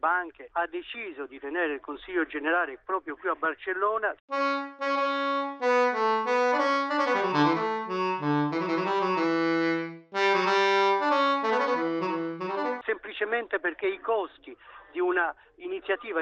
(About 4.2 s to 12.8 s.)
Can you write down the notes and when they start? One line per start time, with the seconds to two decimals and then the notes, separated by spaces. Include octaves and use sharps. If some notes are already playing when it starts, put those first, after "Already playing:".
4.32 C#4
4.81 C#4
4.96 C#4
5.62 B3
5.94 A3
6.26 B3
6.53 D4
6.58 C#4
6.90 D4
6.98 C#4
7.06 B3
7.15 G3
7.22 F#3
7.33 D3
7.45 E3
7.56 A3
7.87 F#3
8.19 D3
8.52 E3
8.60 F#3
8.68 E3
8.76 F#3
8.85 G3
9.01 F#3
9.17 E3
10.14 G3
10.34 F#3
10.46 G3
11.01 D4
11.11 C#4
11.44 A3
11.52 B3
11.60 C#4
11.67 B3
11.76 E3
12.01 F#3
12.08 E3
12.40 F#3
12.48 G3
12.57 D4
12.64 B3